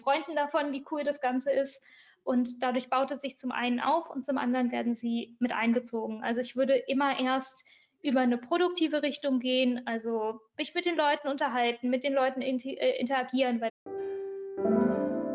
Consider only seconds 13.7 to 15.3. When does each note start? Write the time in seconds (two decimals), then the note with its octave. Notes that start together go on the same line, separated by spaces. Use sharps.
13.86 G4
14.58 G3
14.65 A3
14.72 B3
14.79 C4
14.94 D4
15.10 E4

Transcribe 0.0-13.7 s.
Freunden davon, wie cool das Ganze ist. Und dadurch baut es sich zum einen auf und zum anderen werden sie mit einbezogen. Also ich würde immer erst über eine produktive Richtung gehen, also mich mit den Leuten unterhalten, mit den Leuten äh, interagieren, weil